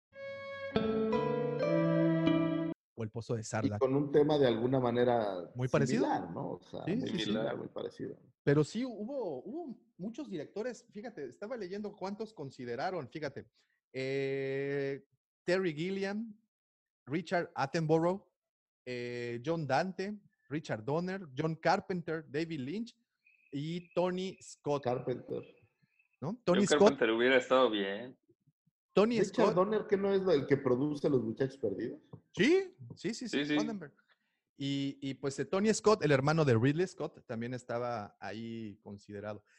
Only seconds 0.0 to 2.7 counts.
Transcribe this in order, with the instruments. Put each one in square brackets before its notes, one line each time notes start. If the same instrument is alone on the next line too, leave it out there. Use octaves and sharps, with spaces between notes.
[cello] C#5
[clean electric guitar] A3 [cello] C#4
[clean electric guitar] D3 A#3 B4
[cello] E3 E4 [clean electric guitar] C5 D5
[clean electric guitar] D4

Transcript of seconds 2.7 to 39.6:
o el pozo de y Sarlacc. con un tema de alguna manera Muy parecido. similar, ¿no? O sea, Sí, muy sí, sí. similar, muy parecido. Pero sí hubo, hubo muchos directores, fíjate, estaba leyendo cuántos consideraron, fíjate, eh, Terry Gilliam, Richard Attenborough, eh, John Dante, Richard Donner, John Carpenter, David Lynch y Tony Scott, Carpenter. ¿no? Tony Yo Scott, Carpenter hubiera estado bien. Tony Richard Scott, Donner, que no es el que produce Los Muchachos Perdidos. sí, sí, sí, sí, Sí. Y, y, pues eh, Tony Scott, el hermano de Ridley Scott, también estaba ahí considerado.